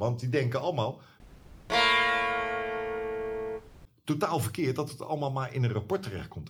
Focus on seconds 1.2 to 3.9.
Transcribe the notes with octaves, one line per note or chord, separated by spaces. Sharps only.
A2 A3 A#3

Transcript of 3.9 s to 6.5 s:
totaal verkeerd dat het allemaal maar in een rapport terechtkomt.